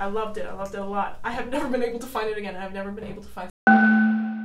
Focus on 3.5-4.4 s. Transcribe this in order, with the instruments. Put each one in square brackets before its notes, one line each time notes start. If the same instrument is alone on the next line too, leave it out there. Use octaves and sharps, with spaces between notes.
[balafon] A3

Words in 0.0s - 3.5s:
I loved it. I loved it a lot. I have never been able to find it again. I've never been able to find